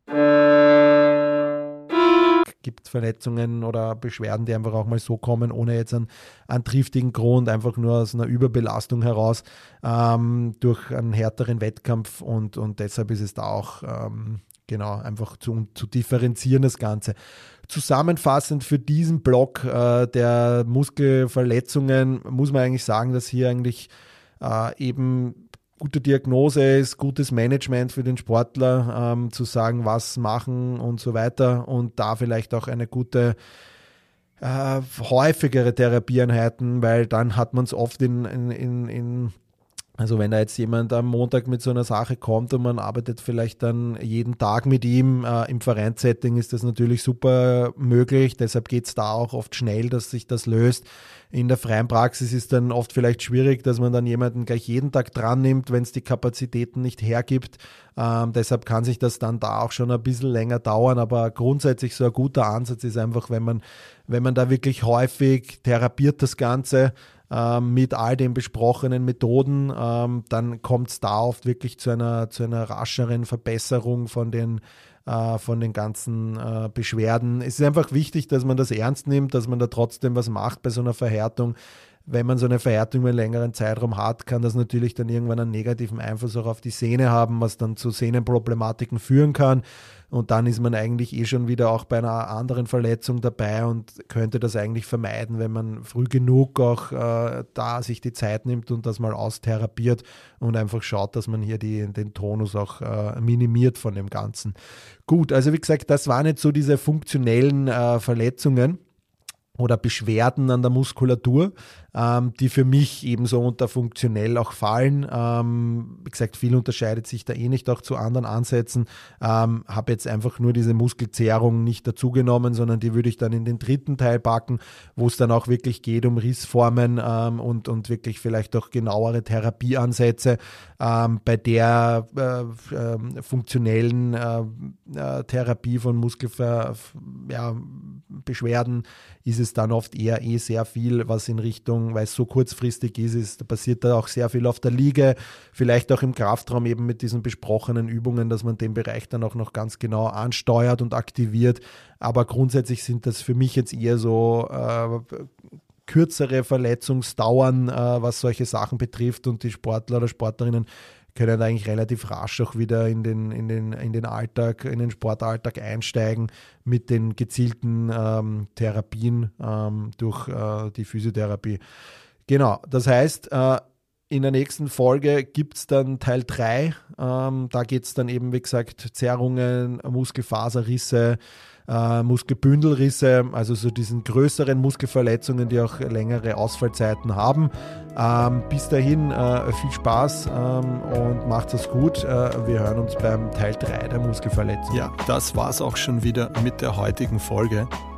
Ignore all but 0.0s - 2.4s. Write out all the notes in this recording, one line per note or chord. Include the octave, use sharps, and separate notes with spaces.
D3
E4 F4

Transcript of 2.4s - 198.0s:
gibt Verletzungen oder Beschwerden, die einfach auch mal so kommen, ohne jetzt einen, einen triftigen Grund, einfach nur aus einer Überbelastung heraus ähm, durch einen härteren Wettkampf und, und deshalb ist es da auch ähm, genau einfach zu, zu differenzieren das Ganze. Zusammenfassend für diesen Block äh, der Muskelverletzungen muss man eigentlich sagen, dass hier eigentlich äh, eben gute Diagnose ist, gutes Management für den Sportler, ähm, zu sagen, was machen und so weiter und da vielleicht auch eine gute äh, häufigere Therapieeinheiten, weil dann hat man es oft in, in, in, in also wenn da jetzt jemand am Montag mit so einer Sache kommt und man arbeitet vielleicht dann jeden Tag mit ihm äh, im Vereinssetting, ist das natürlich super möglich. Deshalb geht es da auch oft schnell, dass sich das löst. In der freien Praxis ist dann oft vielleicht schwierig, dass man dann jemanden gleich jeden Tag dran nimmt, wenn es die Kapazitäten nicht hergibt. Ähm, deshalb kann sich das dann da auch schon ein bisschen länger dauern. Aber grundsätzlich so ein guter Ansatz ist einfach, wenn man, wenn man da wirklich häufig therapiert das Ganze, mit all den besprochenen Methoden, ähm, dann kommt es da oft wirklich zu einer, zu einer rascheren Verbesserung von den, äh, von den ganzen äh, Beschwerden. Es ist einfach wichtig, dass man das ernst nimmt, dass man da trotzdem was macht bei so einer Verhärtung wenn man so eine Verhärtung über einen längeren Zeitraum hat, kann das natürlich dann irgendwann einen negativen Einfluss auch auf die Sehne haben, was dann zu Sehnenproblematiken führen kann. Und dann ist man eigentlich eh schon wieder auch bei einer anderen Verletzung dabei und könnte das eigentlich vermeiden, wenn man früh genug auch äh, da sich die Zeit nimmt und das mal austherapiert und einfach schaut, dass man hier die, den Tonus auch äh, minimiert von dem Ganzen. Gut, also wie gesagt, das waren jetzt so diese funktionellen äh, Verletzungen oder Beschwerden an der Muskulatur, ähm, die für mich ebenso unter funktionell auch fallen. Ähm, wie gesagt, viel unterscheidet sich da eh nicht auch zu anderen Ansätzen. Ähm, Habe jetzt einfach nur diese Muskelzehrung nicht dazugenommen, sondern die würde ich dann in den dritten Teil packen, wo es dann auch wirklich geht um Rissformen ähm, und, und wirklich vielleicht auch genauere Therapieansätze. Ähm, bei der äh, äh, funktionellen äh Therapie von Muskelbeschwerden ja, ist es dann oft eher eh sehr viel, was in Richtung, weil es so kurzfristig ist, ist, da passiert da auch sehr viel auf der Liege, vielleicht auch im Kraftraum eben mit diesen besprochenen Übungen, dass man den Bereich dann auch noch ganz genau ansteuert und aktiviert. Aber grundsätzlich sind das für mich jetzt eher so äh, kürzere Verletzungsdauern, äh, was solche Sachen betrifft und die Sportler oder Sportlerinnen können eigentlich relativ rasch auch wieder in den, in den, in den Alltag, in den Sportalltag einsteigen mit den gezielten ähm, Therapien ähm, durch äh, die Physiotherapie. Genau, das heißt, äh, in der nächsten Folge gibt es dann Teil 3. Ähm, da geht es dann eben, wie gesagt, Zerrungen, Muskelfaserrisse, äh, Muskelbündelrisse, also so diesen größeren Muskelverletzungen, die auch längere Ausfallzeiten haben. Ähm, bis dahin äh, viel Spaß ähm, und macht es gut. Äh, wir hören uns beim Teil 3 der Muskelverletzung. Ja, das war's auch schon wieder mit der heutigen Folge.